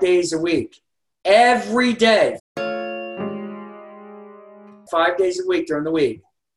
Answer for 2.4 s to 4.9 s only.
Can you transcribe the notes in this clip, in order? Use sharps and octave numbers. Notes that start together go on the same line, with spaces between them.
A3 F4 C#5
G3 G#3